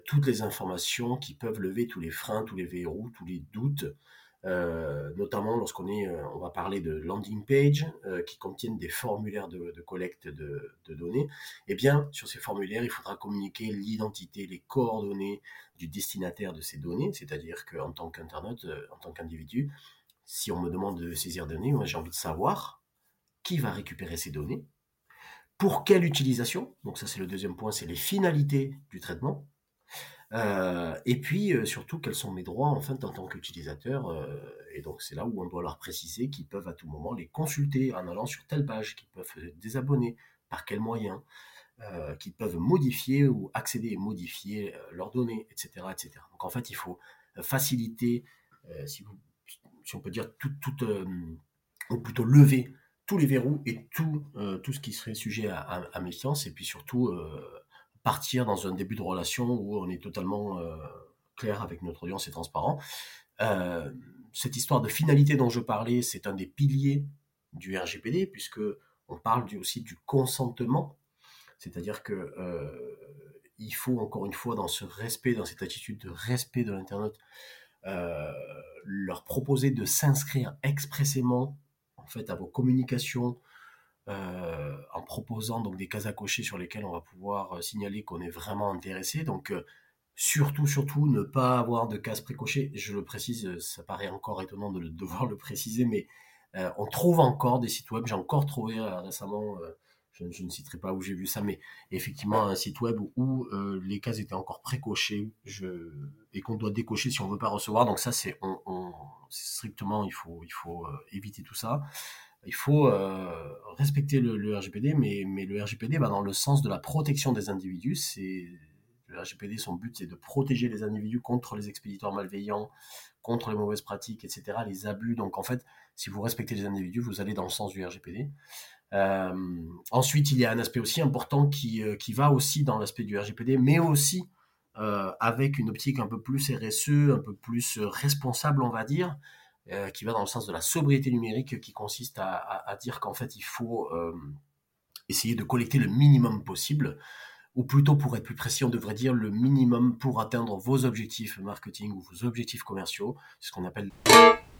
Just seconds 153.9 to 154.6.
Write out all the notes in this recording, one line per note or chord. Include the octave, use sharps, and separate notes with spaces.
A#3 E4 A4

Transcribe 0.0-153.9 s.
toutes les informations qui peuvent lever tous les freins, tous les verrous, tous les doutes notamment lorsqu'on est, euh, on va parler de landing page euh, qui contiennent des formulaires de, collecte de, données. Eh bien, sur ces formulaires, il faudra communiquer l'identité, les coordonnées du destinataire de ces données, c'est-à-dire qu'en tant qu'internaute, en tant qu'individu, si on me demande de saisir des données, j'ai envie de savoir qui va récupérer ces données, pour quelle utilisation, donc ça c'est le deuxième point, c'est les finalités du traitement, euh, et puis euh, surtout, quels sont mes droits en en tant qu'utilisateur euh, Et donc c'est là où on doit leur préciser qu'ils peuvent à tout moment les consulter en allant sur telle page, qu'ils peuvent désabonner, par quels moyens, qu'ils peuvent modifier ou accéder et modifier leurs données, etc., etc. Donc en fait, il faut faciliter, si, on peut dire, tout, tout ou plutôt lever tous les verrous et tout, tout ce qui serait sujet à, à méfiance, et puis surtout partir dans un début de relation où on est totalement euh, clair avec notre audience et transparent. Euh, cette histoire de finalité dont je parlais, c'est un des piliers du RGPD puisque on parle aussi du consentement, c'est-à-dire que euh, il faut encore une fois dans ce respect, dans cette attitude de respect de l'internaute, euh, leur proposer de s'inscrire expressément en fait à vos communications, euh, en proposant donc des cases à cocher sur lesquelles on va pouvoir euh, signaler qu'on est vraiment intéressé. Donc euh, surtout, surtout, ne pas avoir de cases précochées. Je le précise, ça paraît encore étonnant de devoir le préciser, mais on trouve encore des sites web. J'ai encore trouvé récemment, je, ne citerai pas où j'ai vu ça, mais effectivement un site web où les cases étaient encore précochées et qu'on doit décocher si on veut pas recevoir. Donc ça, c'est strictement, il faut, il faut éviter tout ça il faut respecter le, RGPD, mais, mais le RGPD va dans le sens de la protection des individus. C'est le RGPD, son but, c'est de protéger les individus contre les expéditeurs malveillants, contre les mauvaises pratiques, etc., les abus. Donc, en fait, si vous respectez les individus, vous allez dans le sens du RGPD. Euh, ensuite, il y a un aspect aussi important qui, euh, qui va aussi dans l'aspect du RGPD, mais aussi euh, avec une optique un peu plus RSE, un peu plus responsable, on va dire. Euh, qui va dans le sens de la sobriété numérique, qui consiste à, dire qu'en fait il faut euh, essayer de collecter le minimum possible, ou plutôt pour être plus précis, on devrait dire le minimum pour atteindre vos objectifs marketing ou vos objectifs commerciaux, ce qu'on appelle